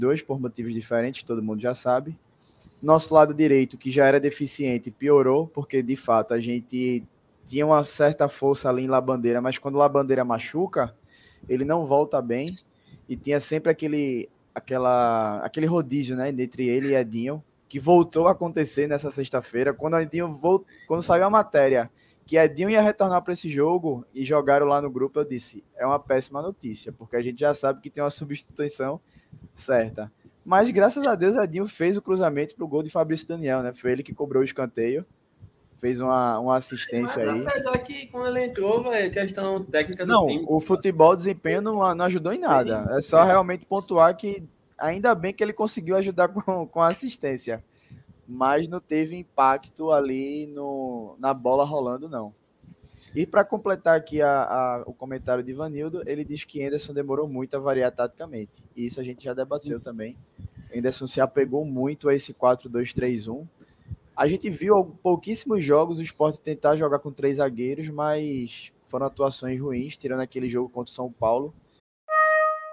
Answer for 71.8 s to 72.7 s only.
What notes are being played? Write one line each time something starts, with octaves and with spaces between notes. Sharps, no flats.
D#5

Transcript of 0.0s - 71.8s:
dois por motivos diferentes, todo mundo já sabe. Nosso lado direito, que já era deficiente, piorou, porque de fato a gente tinha uma certa força ali em Labandeira, mas quando Labandeira machuca, ele não volta bem. E tinha sempre aquele, aquela, aquele rodízio né, entre ele e Edinho, que voltou a acontecer nessa sexta-feira, quando Edinho volt... quando saiu a matéria que Edinho ia retornar para esse jogo e jogaram lá no grupo, eu disse, é uma péssima notícia, porque a gente já sabe que tem uma substituição certa. Mas graças a Deus Edinho fez o cruzamento para o gol de Fabrício Daniel, né? Foi ele que cobrou o escanteio, fez uma, uma assistência Mas, aí. Apesar que quando ele entrou, é questão técnica do não, time. o futebol desempenho não, não ajudou em nada. É só realmente pontuar que ainda bem que ele conseguiu ajudar com, com a assistência mas não teve impacto ali no, na bola rolando, não. E para completar aqui a, a, o comentário de Vanildo, ele diz que Anderson demorou muito a variar taticamente. E isso a gente já debateu Sim. também. Anderson se apegou muito a esse 4-2-3-1. A gente viu pouquíssimos jogos o esporte tentar jogar com três zagueiros, mas foram atuações ruins, tirando aquele jogo contra o São Paulo,